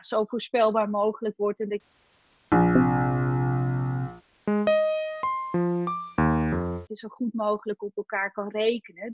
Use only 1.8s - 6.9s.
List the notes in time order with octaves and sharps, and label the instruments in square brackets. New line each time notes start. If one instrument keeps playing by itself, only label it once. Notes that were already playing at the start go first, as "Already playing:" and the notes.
[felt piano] A#1
[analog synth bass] C3
[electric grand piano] G#3
D#5
C6
F3
D6
D#2
F2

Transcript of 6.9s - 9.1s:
je zo goed mogelijk op elkaar kan rekenen.